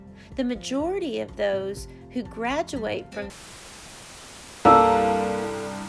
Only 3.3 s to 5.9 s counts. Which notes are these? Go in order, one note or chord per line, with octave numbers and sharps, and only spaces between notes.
C2 G2 A#3 D4 A4 A5 E6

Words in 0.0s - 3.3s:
The majority of those who graduate from